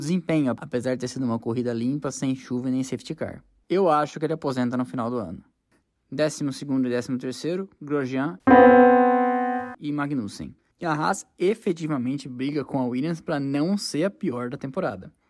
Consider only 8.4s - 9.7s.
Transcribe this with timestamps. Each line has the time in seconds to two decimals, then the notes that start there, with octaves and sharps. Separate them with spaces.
8.47 B3 C4